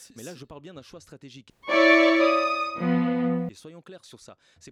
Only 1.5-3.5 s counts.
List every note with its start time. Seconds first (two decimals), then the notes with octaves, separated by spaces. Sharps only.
1.71 E4 C#5 D5 C#6
2.22 D#6
2.78 F3 B3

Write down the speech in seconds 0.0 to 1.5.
Mais là, je parle bien d'un choix stratégique